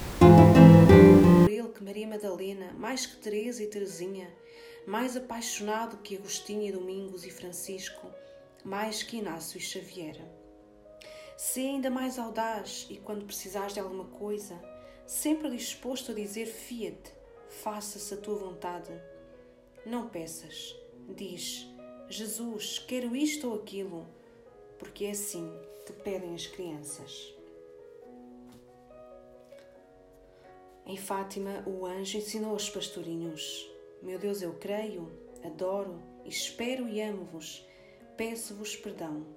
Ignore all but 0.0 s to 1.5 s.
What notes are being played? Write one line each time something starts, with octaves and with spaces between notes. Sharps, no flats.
G#2 E3 F4
E4
G#2 E3 C4
G2 F3 G4
F3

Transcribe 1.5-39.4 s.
ele que Maria Madalena, mais que Teresa e Teresinha, mais apaixonado que Agostinho e Domingos e Francisco, mais que Inácio e Xavier. Se ainda mais audaz e quando precisares de alguma coisa, sempre disposto a dizer fiat, faça-se a tua vontade. Não peças, diz, Jesus, quero isto ou aquilo, porque é assim que pedem as crianças. Em Fátima, o anjo ensinou aos pastorinhos: Meu Deus, eu creio, adoro, espero e amo-vos. Peço-vos perdão